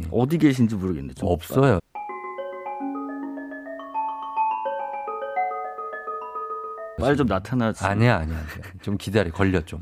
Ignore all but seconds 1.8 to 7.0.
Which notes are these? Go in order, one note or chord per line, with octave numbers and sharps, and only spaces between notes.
G#5
F#4
F#4
C#5
F#4
G#5
C#4
A4
D#5
E4
D#5
D#5
E5
C#6
A5
C#6
C#6
A5
B5
C#5
G#5
G#5
A4
C#5
F#5
A4
D#5
A4
D#5
A4
B5
A4
A4
A4
E5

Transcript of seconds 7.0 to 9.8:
빨리 좀 지금. 나타나주세요. 아니야, 아니야. 아니야. 좀 기다려, 걸려 좀.